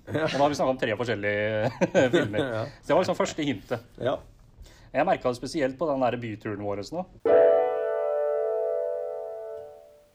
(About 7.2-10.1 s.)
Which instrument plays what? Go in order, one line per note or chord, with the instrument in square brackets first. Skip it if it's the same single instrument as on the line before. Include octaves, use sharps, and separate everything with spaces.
[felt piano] A4 B4 D5 E5 F#5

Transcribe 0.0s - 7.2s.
Og da har vi snakka om tre forskjellige filmer. Så det var liksom første hintet. ja. Jeg merka det spesielt på den der byturen vår nå.